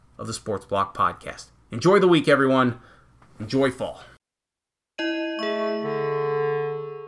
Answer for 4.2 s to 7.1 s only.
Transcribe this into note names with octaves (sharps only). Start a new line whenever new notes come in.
E4 D#5 D#7
A3 G#4 C#6
D3